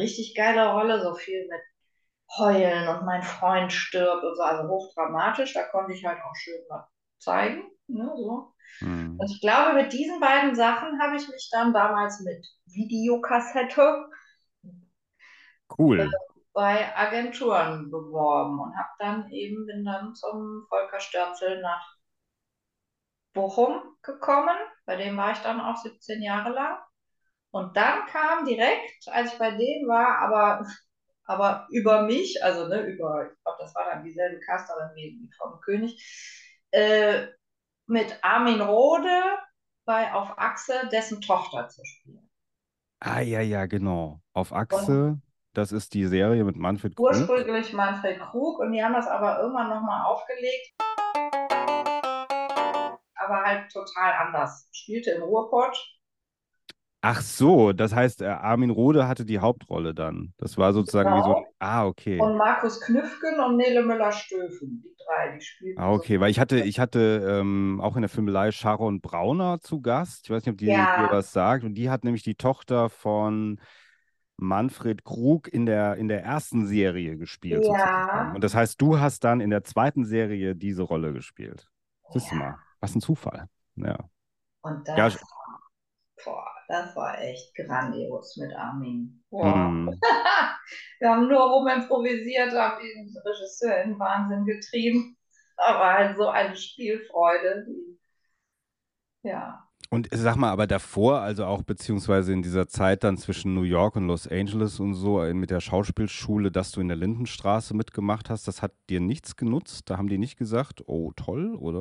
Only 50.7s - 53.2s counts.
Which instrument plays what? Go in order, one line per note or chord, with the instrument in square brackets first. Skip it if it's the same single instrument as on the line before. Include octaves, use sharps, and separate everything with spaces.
[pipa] A4
G#4
D4
C#4
B2 G#3 B3 C#4
D4
D4
C4
C#4
C#4
B2 G3 A#3 D4
D4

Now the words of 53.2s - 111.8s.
aber halt total anders. Spielte im Ruhrpott. Ach so, das heißt, äh, Armin Rohde hatte die Hauptrolle dann. Das war sozusagen wie so. Genau. Ah, okay. Und Markus Knüffgen und Nele Müller-Stöfen, die drei, die spielten. Ah, okay, so. weil ich hatte, ich hatte ähm, auch in der Filmelei Sharon Brauner zu Gast. Ich weiß nicht, ob die Ja. dir was sagt. Und die hat nämlich die Tochter von Manfred Krug in der, in der ersten Serie gespielt, Ja. sozusagen. Und das heißt, du hast dann in der zweiten Serie diese Rolle gespielt. Siehst du Ja. mal, was ein Zufall. Ja. Und das, Ja, boah, das war echt grandios mit Armin. Boah. Hm. Wir haben nur rum improvisiert, haben den Regisseur in den Wahnsinn getrieben. Aber halt so eine Spielfreude. Ja. Und sag mal, aber davor, also auch beziehungsweise in dieser Zeit dann zwischen New York und Los Angeles und so äh, mit der Schauspielschule, dass du in der Lindenstraße mitgemacht hast, das hat dir nichts genutzt? Da haben die nicht gesagt, oh toll oder